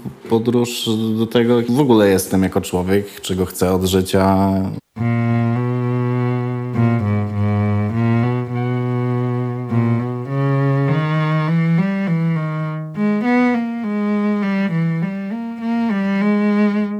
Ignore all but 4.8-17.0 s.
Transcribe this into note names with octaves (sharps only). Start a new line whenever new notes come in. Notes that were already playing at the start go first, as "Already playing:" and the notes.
A#2
B2
A#2
G#2
G#2
A#2
B2
B2
A#2
B2
C#3
D#3
E3
G3
E3
D#3
G#3
B3
A#3
G#3
G3
E3
G3
A#3
A#3
G3
G#3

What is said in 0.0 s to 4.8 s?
podróż do tego, w ogóle jestem jako człowiek, czego chcę od życia,